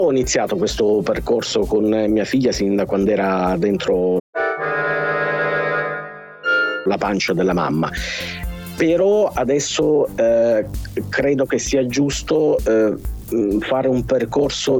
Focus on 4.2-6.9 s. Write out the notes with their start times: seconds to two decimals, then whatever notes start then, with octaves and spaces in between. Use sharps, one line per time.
4.36 E4 G4 A4 A#4 D5 F#5
4.60 E2 G2 D3 D#3 G#3
6.44 D2 G#2 A4 F6